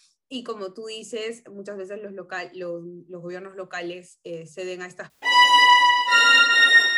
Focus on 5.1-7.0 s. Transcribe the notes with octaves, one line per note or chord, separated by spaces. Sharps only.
B5
F6 A#6
A#6